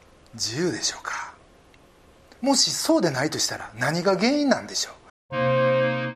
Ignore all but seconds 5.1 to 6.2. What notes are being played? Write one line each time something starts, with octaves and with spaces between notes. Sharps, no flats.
C3 A#3 D#4 C5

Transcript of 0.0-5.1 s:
自由でしょうか？もしそうでないとしたら何が原因なんでしょう？